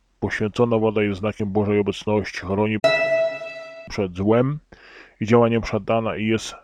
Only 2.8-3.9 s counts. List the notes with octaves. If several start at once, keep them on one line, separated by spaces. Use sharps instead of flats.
E5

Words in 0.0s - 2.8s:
poświęcona woda jest znakiem Bożej obecności, chroni